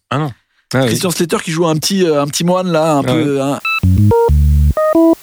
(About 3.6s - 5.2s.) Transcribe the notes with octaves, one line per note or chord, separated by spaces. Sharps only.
E6
F#2
G#2
A#4
D2
D#5
E4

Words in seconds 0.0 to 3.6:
Ah non. Ah oui. Christian Slater qui joue un petit euh, un petit moine là un Ah peu un,